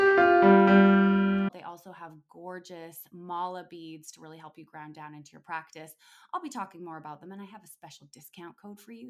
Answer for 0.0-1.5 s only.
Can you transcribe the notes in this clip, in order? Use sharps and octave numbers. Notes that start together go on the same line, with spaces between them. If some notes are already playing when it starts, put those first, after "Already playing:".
Already playing: G4
F4
G3
G3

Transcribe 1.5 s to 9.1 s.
They also have gorgeous mala beads to really help you ground down into your practice. I'll be talking more about them and I have a special discount code for you,